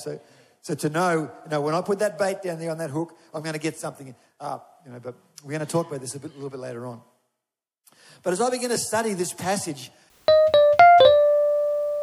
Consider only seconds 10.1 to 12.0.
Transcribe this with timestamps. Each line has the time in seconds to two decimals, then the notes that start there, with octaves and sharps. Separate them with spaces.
10.28 D#5
10.54 D5
10.79 F5
11.00 C5
11.05 D5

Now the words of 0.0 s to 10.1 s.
So so to know, you know, when I put that bait down there on that hook, I'm going to get something up, you know, but we're going to talk about this a, bit, a little bit later on. But as I begin to study this passage,